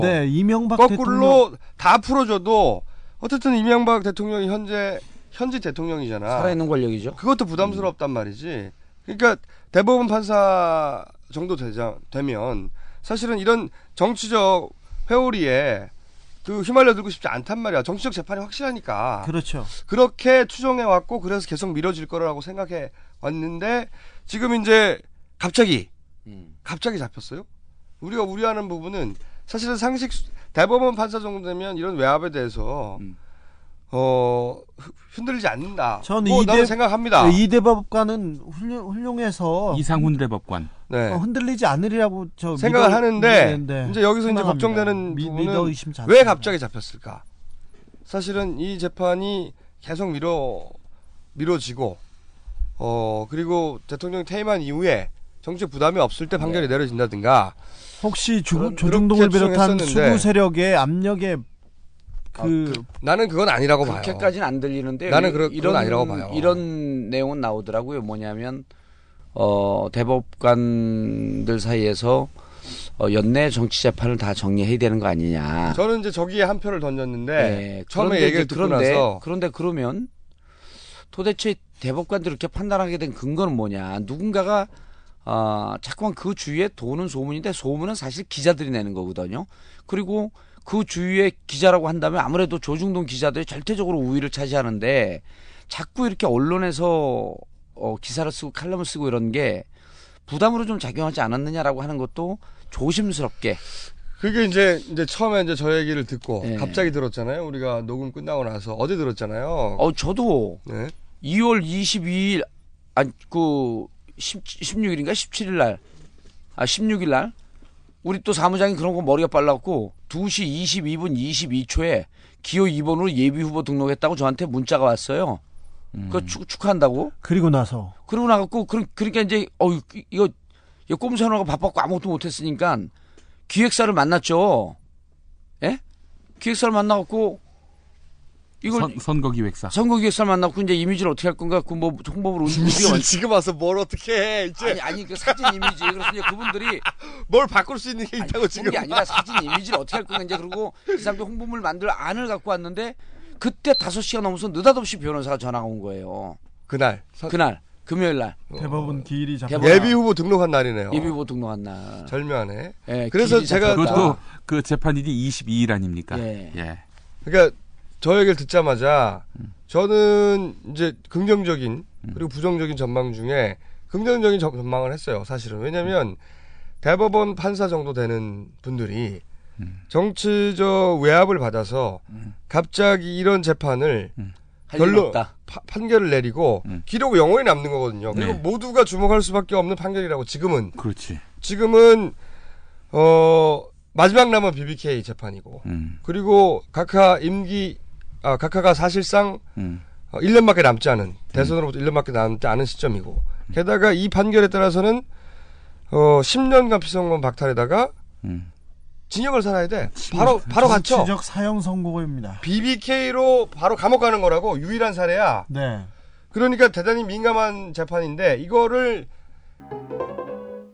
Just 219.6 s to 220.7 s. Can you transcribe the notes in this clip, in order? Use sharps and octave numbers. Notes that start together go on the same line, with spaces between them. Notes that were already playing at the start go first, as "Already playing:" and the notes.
Already playing: C#2
C3 G#4
C#2 A4 B4
A#4 C5
C2 C#5
C5
G#3 B4 C#5
G#3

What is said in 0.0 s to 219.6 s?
네, 이명박 거꾸로 다 풀어줘도 어쨌든 이명박 대통령이 현재 현직 대통령이잖아. 살아있는 권력이죠. 그것도 부담스럽단 말이지. 그러니까 대법원 판사 정도 되자 되면 사실은 이런 정치적 회오리에 그 휘말려 들고 싶지 않단 말이야. 정치적 재판이 확실하니까. 그렇죠. 그렇게 추정해 왔고 그래서 계속 미뤄질 거라고 생각해 왔는데 지금 이제 갑자기 갑자기 잡혔어요. 우리가 우려하는 부분은 사실은 상식 대법원 판사 정도 되면 이런 외압에 대해서 어 흔- 흔들리지 않는다. 저는 뭐 이대 생각합니다. 네, 이 대법관은 훌륭, 훌륭해서 이상훈 대법관. 네. 어, 흔들리지 않으리라고 저 생각을 믿어- 하는데 믿는데 이제 여기서 이제 희망합니다. 걱정되는 미- 부분은 왜. 갑자기 잡혔을까? 사실은 이 재판이 계속 미뤄 미뤄지고 어 그리고 대통령 퇴임한 이후에 정치적 부담이 없을 때 판결이 내려진다든가 혹시 주, 그런- 조중동을 비롯한. 수구 세력의 압력에 그, 나는 그건 아니라고 봐요. 그렇게까지는 안 들리는데 나는 그런- 이런 그건 아니라고 봐요. 이런 내용은 나오더라고요. 뭐냐면 어 대법관들 사이에서 어, 연내 정치 재판을 다 정리해야 되는 거 아니냐. 저는 이제 저기에 한 표를 던졌는데 네, 처음에 그런데 얘기를 듣고 그런데, 나서 그런데 그러면 도대체 대법관들이 이렇게 판단하게 된 근거는 뭐냐? 누군가가 어, 자꾸만 그 주위에 도는 소문인데 소문은 사실 기자들이 내는 거거든요. 그리고 그 주위에 기자라고 한다면 아무래도 조중동 기자들이 절대적으로 우위를 차지하는데 자꾸 이렇게 언론에서 어, 기사를 쓰고 칼럼을 쓰고 이런 게 부담으로 좀 작용하지 않았느냐라고 하는 것도 조심스럽게 그게 이제 이제 처음에 이제 저 얘기를 듣고 네. 갑자기 들었잖아요. 우리가 녹음 끝나고 나서 어제 들었잖아요. 어 저도 네. 2월 22일 아니 그 10, 16일인가 17일 날. 아 16일 날 우리 또 사무장이 그런 거 머리가 빨랐고 2시 22분 22초에 기호 2번으로 예비 후보 등록했다고 저한테 문자가 왔어요. 그 축, 축하한다고. 그리고 나서 그러고 나갖고 그, 그러니까 이제 어 이거 이거 꼼수하느라고 바빴고 아무것도 못했으니까 기획사를 만났죠. 예? 기획사를 만나갖고 이걸 선, 선거기획사. 선거기획사를 만나고 이제 이미지를 어떻게 할 건가 그 뭐 홍보를 우리가 완- 지금 와서 뭘 어떻게 해 이제 아니 아니 그 사진 이미지 그래서 이제 그분들이 뭘 바꿀 수 있는 게 있다고 그런 지금 게 아니라 사진 이미지를 어떻게 할 건가 이제 그리고 이 사람들 홍보물 만들 안을 갖고 왔는데 그때 5시가 넘어서 느닷없이 변호사가 전화가 온 거예요. 그날 그날 금요일 날 대법원 기일이 잡혀 예비 후보 등록한 날이네요. 예비 후보 등록한 날. 절묘하네. 예, 그래서 제가. 그것도 그 재판일이 22일 아닙니까? 예. 예. 그러니까 저 얘기를 듣자마자 저는 이제 긍정적인 그리고 부정적인 전망 중에 긍정적인 전- 전망을 했어요. 사실은 왜냐하면 대법원 판사 정도 되는 분들이 정치적 외압을 받아서 갑자기 이런 재판을 결론 판결을 내리고 기록 영원히 남는 거거든요. 그리고 네. 모두가 주목할 수밖에 없는 판결이라고 지금은 그렇지. 지금은 어 마지막 남은 BBK 재판이고 음. 그리고 각하 임기 아 각하가 사실상 음. 어, 1년밖에 남지 않은 대선으로부터 1년밖에 남지 않은 시점이고 게다가 이 판결에 따라서는 어 10년간 피선권 박탈에다가 음. 징역을 살아야 돼. 바로 바로 갇혀. 정치적 사형 선고입니다. BBK로 바로 감옥 가는 거라고 유일한 사례야. 네. 그러니까 대단히 민감한 재판인데 이거를